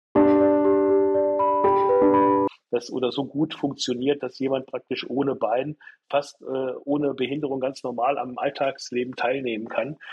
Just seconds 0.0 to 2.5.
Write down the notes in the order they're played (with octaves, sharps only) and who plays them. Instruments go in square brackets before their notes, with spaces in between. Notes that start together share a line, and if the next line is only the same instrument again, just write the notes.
[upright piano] D4 [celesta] G4
[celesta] D5
G4
G4
D5
B5
[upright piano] G4 [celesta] B5
[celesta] B4
[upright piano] D4
[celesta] B5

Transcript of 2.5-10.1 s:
dass oder so gut funktioniert, dass jemand praktisch ohne Bein fast äh, ohne Behinderung ganz normal am Alltagsleben teilnehmen kann.